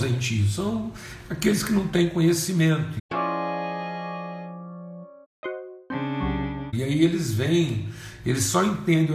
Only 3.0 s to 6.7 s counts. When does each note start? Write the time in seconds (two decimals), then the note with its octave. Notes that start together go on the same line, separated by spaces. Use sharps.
3.11 F3 C#4 E4 F4 G#4 D5 D#5
5.43 F#4 C5 D#5
5.90 C#3 C4 D4
6.20 C2 F#3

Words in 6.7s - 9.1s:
E aí eles vêm eles só entendem